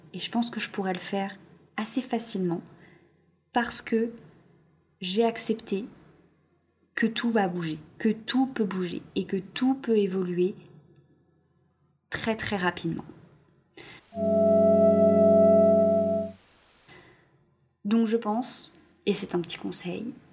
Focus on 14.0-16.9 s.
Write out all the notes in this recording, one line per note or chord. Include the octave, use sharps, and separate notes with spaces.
F#2 G#3 E5